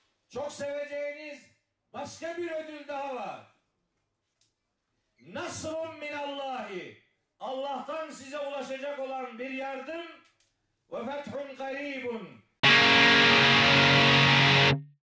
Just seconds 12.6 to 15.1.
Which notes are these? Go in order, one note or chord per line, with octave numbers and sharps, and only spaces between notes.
C#3 A#3